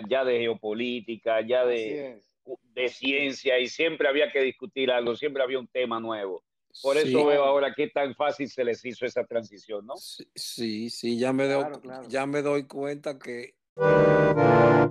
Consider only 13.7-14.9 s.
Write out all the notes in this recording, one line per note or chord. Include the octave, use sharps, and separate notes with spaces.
D2 D#3 G3 G4 B4
A#2 D3 E3 D4 F4 A#4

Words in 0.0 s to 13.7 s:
ya de geopolítica, ya de, de ciencia, y siempre había que discutir algo, siempre había un tema nuevo. Por eso veo ahora qué tan fácil se les hizo esa transición, ¿no? Sí, sí, ya, me doy, ya me doy cuenta que